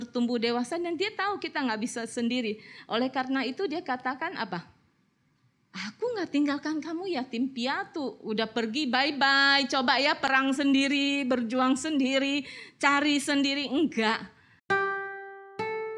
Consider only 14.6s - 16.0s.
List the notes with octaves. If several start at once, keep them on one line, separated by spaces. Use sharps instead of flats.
G4
A4